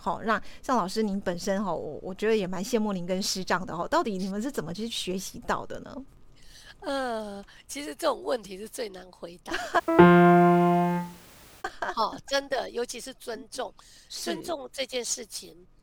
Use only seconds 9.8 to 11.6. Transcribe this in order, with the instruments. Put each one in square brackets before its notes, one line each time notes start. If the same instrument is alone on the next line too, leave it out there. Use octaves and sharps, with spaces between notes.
[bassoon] E4
[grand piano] F3 [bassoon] F4